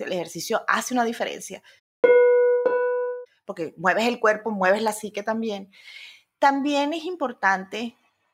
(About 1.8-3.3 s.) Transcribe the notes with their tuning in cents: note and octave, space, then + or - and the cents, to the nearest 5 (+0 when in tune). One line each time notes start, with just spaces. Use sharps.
B4 -15
B4 +0